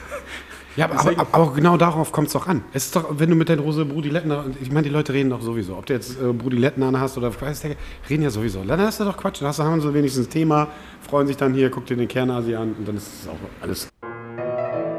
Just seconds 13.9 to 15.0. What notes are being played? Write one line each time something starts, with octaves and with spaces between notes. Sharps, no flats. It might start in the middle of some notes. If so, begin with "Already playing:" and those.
A#2
B2 D#5
E5
D#5
A2 E3 D5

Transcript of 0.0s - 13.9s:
Ja, aber, aber, aber genau darauf kommt es doch an. Es ist doch, wenn du mit deinen Rose Brudiletten, ich meine, die Leute reden doch sowieso. Ob du jetzt äh, Brudiletten an hast oder weiß der, reden ja sowieso. Dann hast du doch Quatsch. Dann hast du, haben sie wenigstens ein Thema, freuen sich dann hier, guck dir den Kernasi an und dann ist es auch alles,